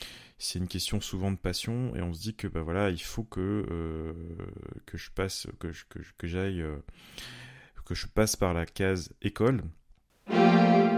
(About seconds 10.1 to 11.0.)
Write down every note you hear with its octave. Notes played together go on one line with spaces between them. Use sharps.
F3 G3 A3 A#3 F4 G4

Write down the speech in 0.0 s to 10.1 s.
c'est une question souvent de passion et on se dit que bah voilà il faut que que je passe que que, j'aille que je passe par la case école